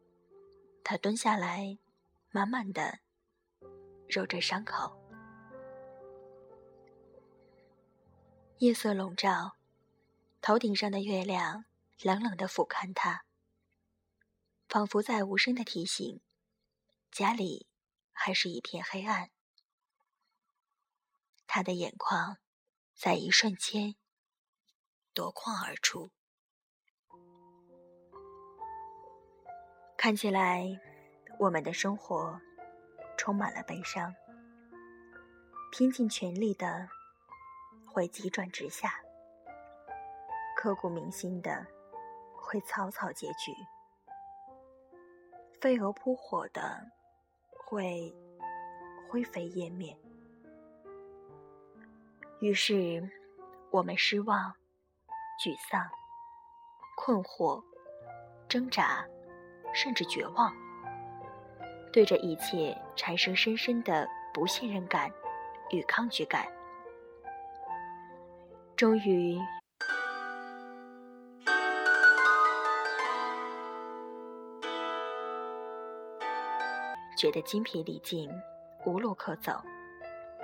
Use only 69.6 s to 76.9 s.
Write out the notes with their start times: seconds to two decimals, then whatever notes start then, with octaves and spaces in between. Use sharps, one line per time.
69.81 G6
69.88 B3 E4 G4 F#6
71.46 D#4 F#4 A4 G6
71.86 F#6
71.94 G6
72.03 F#6
72.18 C6
72.25 D#6
72.45 B5
72.65 A5
72.85 G5
72.99 C6
73.04 B3 E4 A4 B5
74.62 B3 E4 A4
76.20 B3 D#4 G4 A5
76.60 G5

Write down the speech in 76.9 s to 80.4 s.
觉得精疲力尽，无路可走。